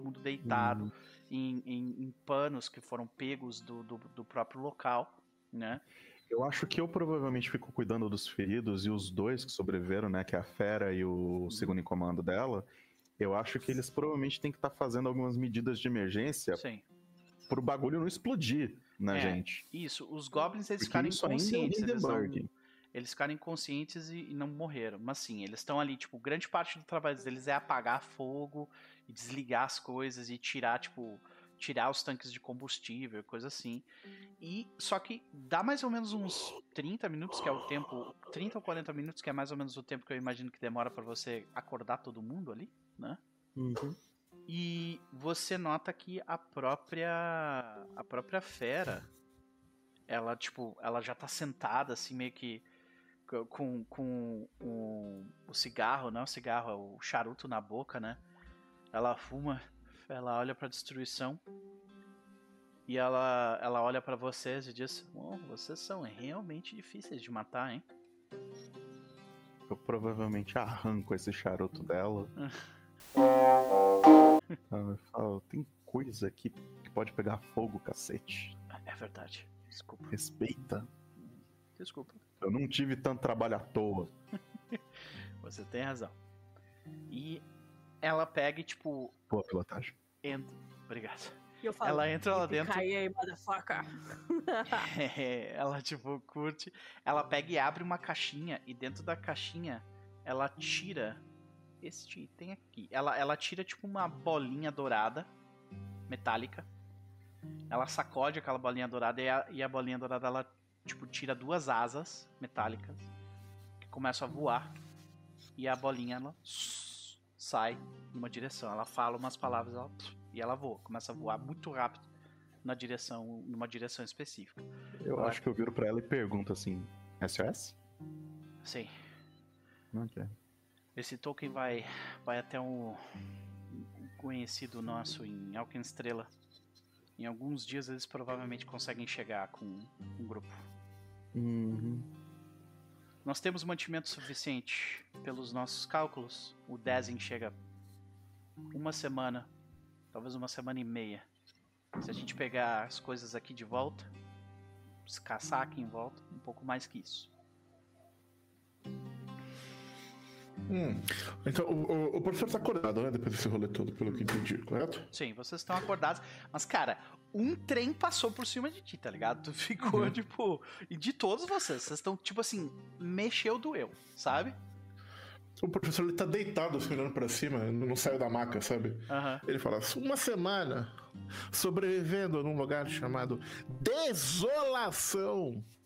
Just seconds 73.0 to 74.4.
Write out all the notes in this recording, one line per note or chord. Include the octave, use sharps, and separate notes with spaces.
C3 C#4
G2
E2 C3 D#3 D#4 G5